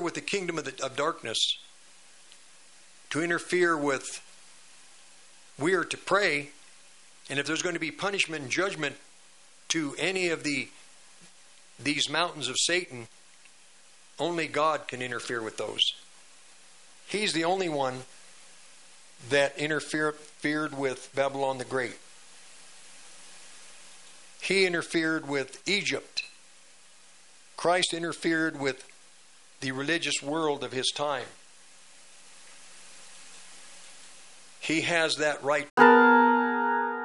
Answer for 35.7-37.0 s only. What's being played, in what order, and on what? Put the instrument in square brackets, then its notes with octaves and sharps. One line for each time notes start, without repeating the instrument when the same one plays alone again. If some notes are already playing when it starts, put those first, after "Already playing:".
[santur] B3 G#4 A#4 A5